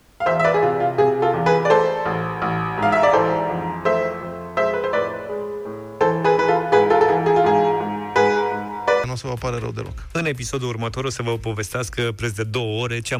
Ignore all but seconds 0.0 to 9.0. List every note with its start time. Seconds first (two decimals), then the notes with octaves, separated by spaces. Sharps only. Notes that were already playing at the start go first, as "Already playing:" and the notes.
0.20 F5
0.26 E2 C5 E5
0.39 E5
0.44 B4 D5
0.54 G#4
0.62 C3 F4
0.80 F4
0.98 C3 G#4
1.22 F4 A4
1.34 E2
1.46 G#4 B4
1.65 D5
1.70 A3 A4 C5
2.06 A1
2.42 A1
2.78 G#2 F5
2.92 E5
3.03 D5
3.13 E3 A4 C5
3.50 F2
3.85 A3 C5 E5
4.21 F2
4.57 G#3 C5 E5
4.74 B4
4.84 C5
4.93 A2 B4 D5
5.29 G#3
5.65 A2
6.01 E3 A4 C5
6.24 G#4 B4
6.37 E3 B4
6.48 F4 A4
6.72 G#2 G#4 B4
6.90 F4 A4
7.01 A4
7.08 E3 G#4
7.26 G#4
7.36 F4
7.44 G#2 G#4
7.80 G#2
8.16 G#2 G#4 B4
8.52 G#2
8.87 B4 D5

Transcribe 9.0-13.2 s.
nu o să vă apară rău deloc. În episodul următor o să vă povestească preț de două ore ce am